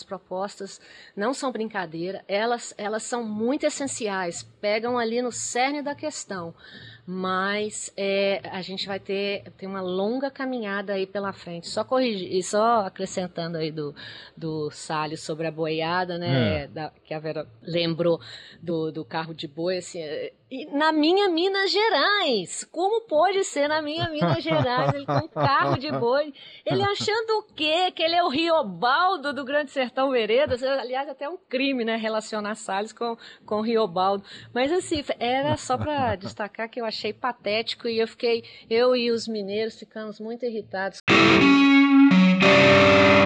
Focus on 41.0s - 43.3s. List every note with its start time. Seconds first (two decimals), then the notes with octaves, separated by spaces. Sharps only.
41.09 G3 A#3 E4 G4 A4
41.41 C#4
42.11 F#3
42.42 G3 C#4 D4 G4 D#5